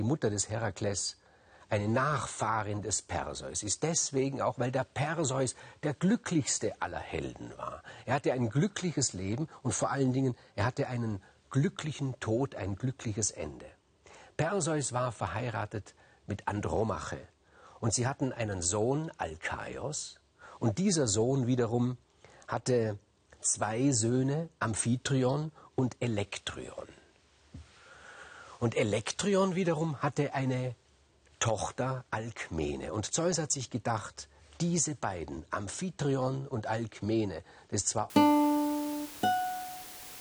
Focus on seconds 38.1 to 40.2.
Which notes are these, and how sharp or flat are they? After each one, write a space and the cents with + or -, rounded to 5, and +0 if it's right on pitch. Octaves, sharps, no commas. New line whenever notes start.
D4 +10
F#5 -10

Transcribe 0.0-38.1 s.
die Mutter des Herakles, eine Nachfahrin des Perseus ist. Deswegen auch, weil der Perseus der glücklichste aller Helden war. Er hatte ein glückliches Leben und vor allen Dingen, er hatte einen glücklichen Tod, ein glückliches Ende. Perseus war verheiratet mit Andromache und sie hatten einen Sohn, Alkaios, und dieser Sohn wiederum hatte zwei Söhne, Amphitryon und Elektryon. Und Elektryon wiederum hatte eine Tochter, Alkmene. Und Zeus hat sich gedacht, diese beiden, Amphitryon und Alkmene, das ist zwar